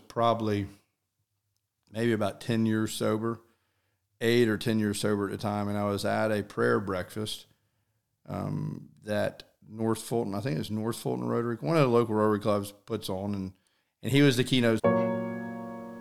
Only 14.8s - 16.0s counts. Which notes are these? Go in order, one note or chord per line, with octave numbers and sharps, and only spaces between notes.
A#2 F#3 A#3 C#5